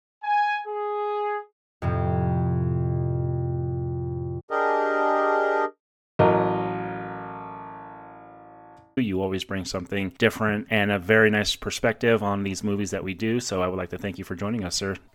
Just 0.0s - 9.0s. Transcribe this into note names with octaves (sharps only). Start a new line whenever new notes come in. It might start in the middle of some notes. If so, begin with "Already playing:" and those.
G#5
G#4
F2 A2 C3
D4 G4 G#4 A#4 D#5
A1 F#3 A#4 D#5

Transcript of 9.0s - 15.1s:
You always bring something different and a very nice perspective on these movies that we do. So, I would like to thank you for joining us, sir.